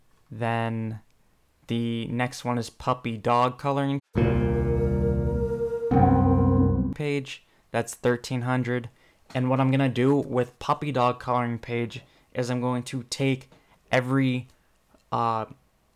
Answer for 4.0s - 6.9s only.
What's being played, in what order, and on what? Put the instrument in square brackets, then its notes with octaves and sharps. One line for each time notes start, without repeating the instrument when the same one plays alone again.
[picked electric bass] D#1 C2 A#2 [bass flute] A#4
[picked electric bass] C2 F#2 [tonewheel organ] B3 C4